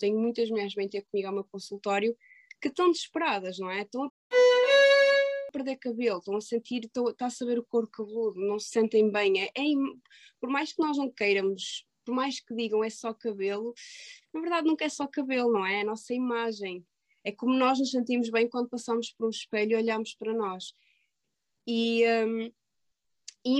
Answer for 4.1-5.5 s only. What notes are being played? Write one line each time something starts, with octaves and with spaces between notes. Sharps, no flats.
B4
C#5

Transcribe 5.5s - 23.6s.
perder cabelo, estão a sentir, estão, está a saber o couro cabeludo, não se sentem bem. É, é, por mais que nós não queiramos, por mais que digam é só cabelo, na verdade nunca é só cabelo, não é? É a nossa imagem. É como nós nos sentimos bem quando passamos por um espelho e olhamos para nós. E, um, e